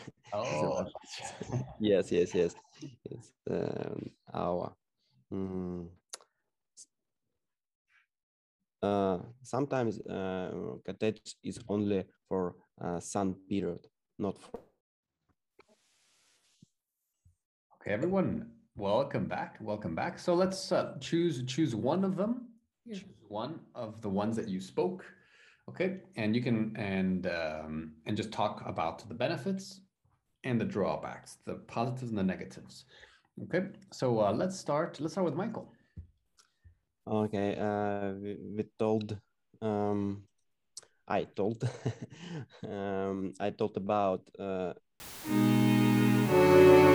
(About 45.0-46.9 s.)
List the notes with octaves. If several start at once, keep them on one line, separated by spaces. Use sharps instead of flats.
B2 G#3 D#4
F#2 D3 F#3 D4 F#4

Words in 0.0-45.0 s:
Oh, yes yes yes it's um, our mm, uh, sometimes uh, cottage is only for uh, sun period not for okay, everyone. Welcome back. Welcome back. So let's uh, choose choose one of them. Yeah. Choose one of the ones that you spoke. Okay, and you can and um, and just talk about the benefits and the drawbacks, the positives and the negatives. Okay, so uh, let's start. Let's start with Michael. Okay, uh, we, we told, um, I told, um, I told about uh,